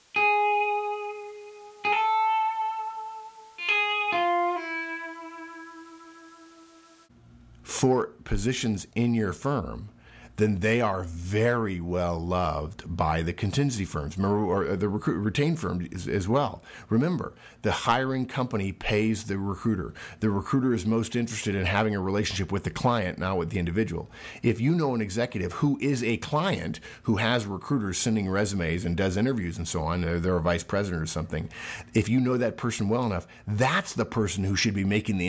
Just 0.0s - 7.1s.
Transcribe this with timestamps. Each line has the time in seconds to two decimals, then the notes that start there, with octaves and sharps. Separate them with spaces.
0.16 G#4
1.85 G#4
1.92 A4
3.58 F4
3.69 G#4
4.12 F4
4.56 E4